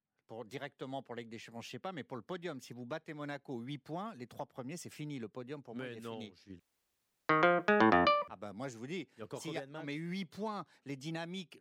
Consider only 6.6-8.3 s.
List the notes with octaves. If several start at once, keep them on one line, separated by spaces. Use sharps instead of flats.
D#3
F3
G#3
A2
F2
D5